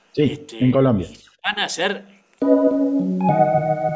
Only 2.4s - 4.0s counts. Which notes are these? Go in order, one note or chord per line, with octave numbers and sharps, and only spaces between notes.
C#4 B4 D#5
C#4
F#3
G#5
D#3 D#5 F#5
D#3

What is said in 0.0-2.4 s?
Sí, este, en Colombia. Van a ser